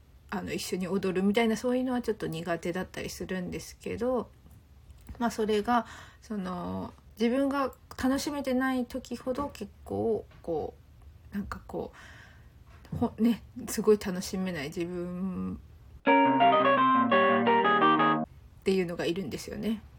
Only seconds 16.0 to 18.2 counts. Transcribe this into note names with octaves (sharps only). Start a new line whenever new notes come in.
C#4 A#4
C3
G3 F5
D#5
C3
C#5
C4 C5
A#2
G3 C#5
A#2
G3 A#4
D#2 G#4
D#3 G4
D#2 G#4